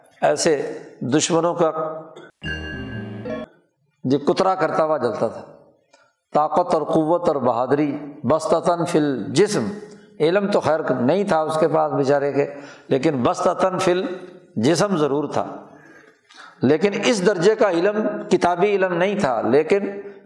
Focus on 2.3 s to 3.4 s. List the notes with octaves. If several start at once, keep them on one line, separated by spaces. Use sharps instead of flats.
D#2 D#3 G3 G6 G#6 F7
D#1 C#2 C3
A2 G3
A1 A#3 C#4 B4 D#5